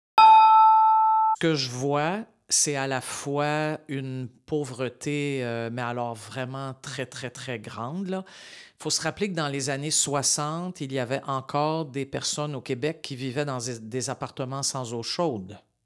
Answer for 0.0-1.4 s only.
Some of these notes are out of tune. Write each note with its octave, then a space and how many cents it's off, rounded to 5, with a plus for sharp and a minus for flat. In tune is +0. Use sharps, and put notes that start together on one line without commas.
A5 +0 E6 +0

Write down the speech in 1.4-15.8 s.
que je vois, c'est à la fois une pauvreté, euh, mais alors vraiment très, très, très grande. Il faut se rappeler que dans les années 60, il y avait encore des personnes au Québec qui vivaient dans des appartements sans eau chaude.